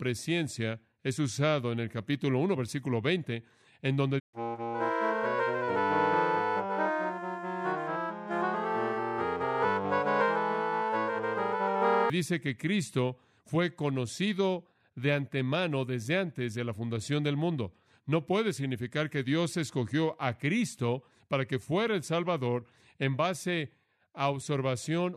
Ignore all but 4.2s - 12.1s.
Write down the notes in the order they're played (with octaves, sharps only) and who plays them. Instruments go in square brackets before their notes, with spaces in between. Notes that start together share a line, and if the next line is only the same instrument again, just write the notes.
[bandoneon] A#2
A#2
[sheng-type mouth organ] B4
[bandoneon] E4 [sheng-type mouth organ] A#4 C5
[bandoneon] A3
[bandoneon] B2 [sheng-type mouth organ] B4 C#5
[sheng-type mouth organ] A#4 C5
[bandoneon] B2
[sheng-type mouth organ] C5
B4
[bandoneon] G2 [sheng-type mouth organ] A#4
[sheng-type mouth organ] A4 B4
[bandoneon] D#3
F3
G#2
G3
[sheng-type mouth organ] A4 B4
[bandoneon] D#4
[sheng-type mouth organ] F4
[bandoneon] F#3
F#3
F#3
[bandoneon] D#3 [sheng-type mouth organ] F#4
[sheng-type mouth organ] F4
[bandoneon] F3 [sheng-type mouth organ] E4
[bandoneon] G#3
[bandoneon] F3 [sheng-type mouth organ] F4
[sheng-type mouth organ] F#4
[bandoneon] A3 [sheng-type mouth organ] G#4
[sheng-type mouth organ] G4 A4
[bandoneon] A#2
A#2
[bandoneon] F2 [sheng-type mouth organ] G#4 A#4
[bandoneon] C3 [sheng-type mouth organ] G#4 A#4
[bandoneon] G2 [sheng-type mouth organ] A4 B4
[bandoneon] D3
[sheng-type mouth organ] B4 C#5
[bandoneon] G#3 [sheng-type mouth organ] B4 C#5
[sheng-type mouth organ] A#4 C5
[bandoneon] E3
[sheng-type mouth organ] A4 B4
[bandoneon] A3
A3
[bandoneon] A2 [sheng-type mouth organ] B4 C#5
[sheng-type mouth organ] A#4 C5
[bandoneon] A2
[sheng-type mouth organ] A#4 C5
[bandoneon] G3 [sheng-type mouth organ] G#4 A#4
[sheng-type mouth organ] A4 B4
[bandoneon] G3
[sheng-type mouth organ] A#4
A4
[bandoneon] A#3 [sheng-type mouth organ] G#4 A#4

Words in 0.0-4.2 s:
presciencia, es usado en el capítulo 1, versículo 20, en donde